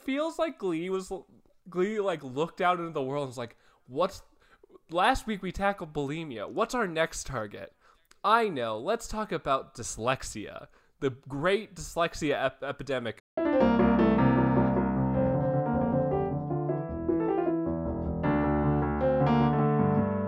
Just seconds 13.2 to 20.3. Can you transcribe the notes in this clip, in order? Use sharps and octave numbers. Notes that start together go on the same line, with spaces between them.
E4
D4
C4
C2 A#3
C2 A#3
E3 A3
C3 A#3
C2
C2
C2
C3
F1 C4
D3
C4
D3
A#3
F1 C4
A#3
D3 C4
F1 G4
D3
D3 F4
E3 E4
E1
E3
A4
E3 G4
F4
E3 E4
E2
E1
E1
D2 D4
D2
D3
D2
D2 C4
D3
A#3
D3
A3
D3
G2
G2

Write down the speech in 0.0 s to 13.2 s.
feels like Glee was Glee like looked out into the world and was like, what's last week we tackled bulimia. What's our next target? I know. Let's talk about dyslexia, the great dyslexia ep- epidemic